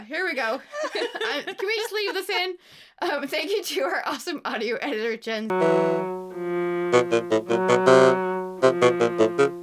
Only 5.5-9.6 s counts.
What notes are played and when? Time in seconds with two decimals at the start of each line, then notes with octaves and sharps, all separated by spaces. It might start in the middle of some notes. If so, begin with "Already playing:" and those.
Already playing: F#3
5.60 E3
6.36 F3
6.93 B2
7.11 A#2
7.31 A2
7.49 A#2 F#3
7.68 B2
7.86 C3
8.62 C3 F3
8.81 B2
9.00 A#2
9.19 A2
9.38 C#3